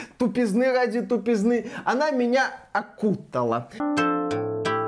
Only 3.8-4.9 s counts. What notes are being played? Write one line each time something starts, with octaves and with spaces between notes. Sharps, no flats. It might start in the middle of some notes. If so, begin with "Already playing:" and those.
Already playing: C4 D4
F3 A4 C5
A2
A2 E4 G4